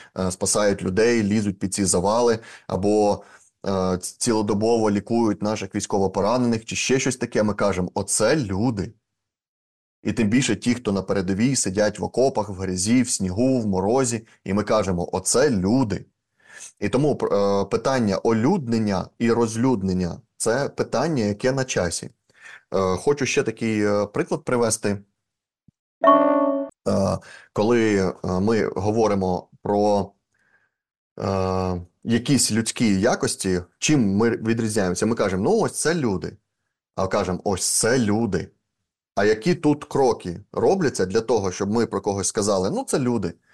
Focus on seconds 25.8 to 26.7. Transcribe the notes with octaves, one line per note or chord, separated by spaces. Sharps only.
C#4 D4 E5 C#6